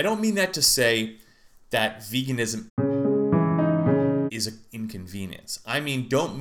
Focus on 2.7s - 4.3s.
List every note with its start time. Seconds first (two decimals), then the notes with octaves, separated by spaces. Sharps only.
2.78 C#3
3.05 G#3
3.32 E3
3.58 D#4
3.86 C#3